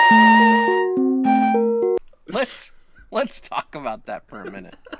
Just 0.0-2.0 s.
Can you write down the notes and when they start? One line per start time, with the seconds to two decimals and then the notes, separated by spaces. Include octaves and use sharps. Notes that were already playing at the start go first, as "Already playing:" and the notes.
Already playing: A#5
0.11 A3
0.40 A#4
0.68 F#4
0.97 C4
1.25 A3 G5
1.54 A#4
1.82 F#4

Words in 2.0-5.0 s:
let's let's talk about that for a minute.